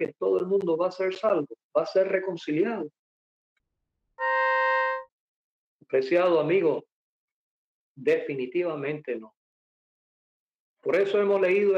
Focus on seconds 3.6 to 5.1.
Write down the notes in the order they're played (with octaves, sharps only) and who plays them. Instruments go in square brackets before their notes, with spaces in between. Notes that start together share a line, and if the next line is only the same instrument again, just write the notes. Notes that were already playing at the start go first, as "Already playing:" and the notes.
[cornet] C5 [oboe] A#5